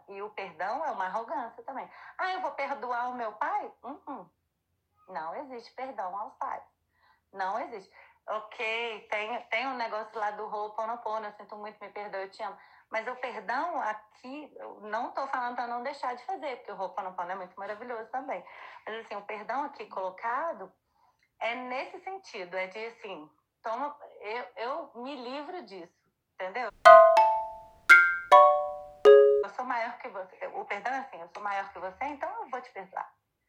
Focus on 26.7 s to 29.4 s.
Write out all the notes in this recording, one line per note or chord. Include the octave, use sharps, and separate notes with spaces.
E5 F5 C6 D#6 F#6
A5
F6 G6 C7 C#7
D5 F#5 B5 C#6
G#4 C#5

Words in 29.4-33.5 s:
Eu sou maior que você. O perdão é assim, eu sou maior que você, então eu vou te perdoar.